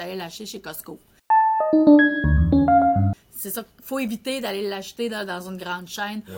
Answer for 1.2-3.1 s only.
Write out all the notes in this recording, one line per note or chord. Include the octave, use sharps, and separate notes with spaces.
A5
D#5
D#4
D4
G#6
D2
E2
C#4
F5
F5
G2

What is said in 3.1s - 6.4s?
C'est ça. Il faut éviter d'aller l'acheter dans, une grande chaîne